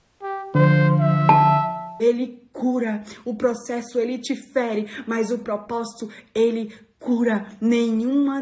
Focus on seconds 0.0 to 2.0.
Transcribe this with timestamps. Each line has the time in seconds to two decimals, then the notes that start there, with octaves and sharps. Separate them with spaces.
0.22 G4
0.55 D3 F3 C5
1.00 E5
1.29 A5